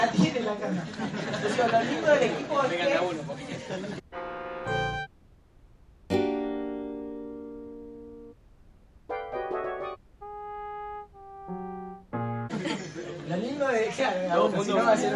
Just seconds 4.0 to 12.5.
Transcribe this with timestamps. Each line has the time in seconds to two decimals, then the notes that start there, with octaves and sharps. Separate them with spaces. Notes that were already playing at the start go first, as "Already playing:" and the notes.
4.13 D#2 B2 F3
4.67 A#1 D3 A4 C5 C#5 G5
6.10 A#3 D4 F#4 G4
9.09 A4 B4 D5 F5 G5
9.32 F#4 G4 B4 C#5 D#5 G5
9.51 F#4 G#4 A4 C#5 D#5 E5
9.64 F#4 C#5 D5 E5
9.79 G4 D5 C#6 D#6
10.22 G#4
11.15 G4
11.48 F#3
12.13 A#2 G#4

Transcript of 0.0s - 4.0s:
la tiene en la casa. Entonces, lo lindo del equipo es que... uno,